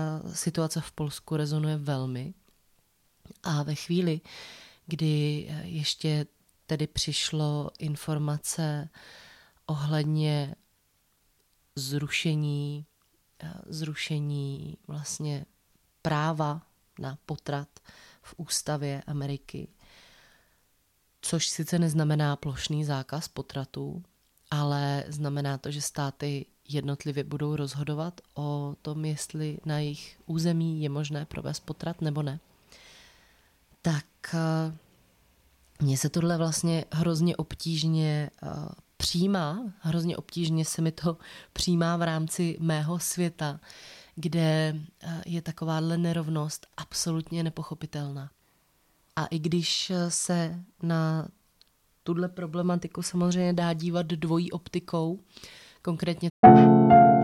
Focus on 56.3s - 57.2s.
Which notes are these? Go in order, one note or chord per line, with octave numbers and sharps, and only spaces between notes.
C#3 F3 A3 F#5
F5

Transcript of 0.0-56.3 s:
situace v Polsku rezonuje velmi. A ve chvíli, kdy ještě tedy přišlo informace ohledně zrušení, zrušení vlastně práva na potrat v ústavě Ameriky, což sice neznamená plošný zákaz potratů, ale znamená to, že státy jednotlivě budou rozhodovat o tom, jestli na jejich území je možné provést potrat nebo ne. Tak eh, mně se tohle vlastně hrozně obtížně eh, přijímá, hrozně obtížně se mi to přijímá v rámci mého světa, kde eh, je takováhle nerovnost absolutně nepochopitelná. A i když se na tuhle problematiku samozřejmě dá dívat dvojí optikou, konkrétně